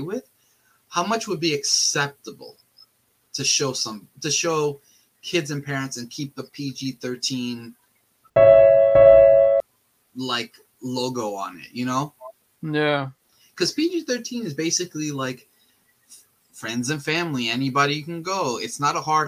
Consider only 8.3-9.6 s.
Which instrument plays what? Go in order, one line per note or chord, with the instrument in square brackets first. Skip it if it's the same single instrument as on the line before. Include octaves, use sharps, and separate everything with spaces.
[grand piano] C#5 E5
C#5 E5